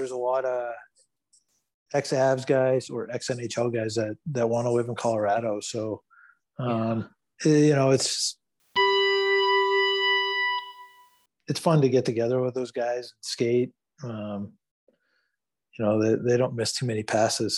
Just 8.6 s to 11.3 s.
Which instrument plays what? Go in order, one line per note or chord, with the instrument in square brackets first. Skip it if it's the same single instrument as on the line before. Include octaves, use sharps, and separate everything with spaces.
[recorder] G4 [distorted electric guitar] B5 [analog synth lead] B6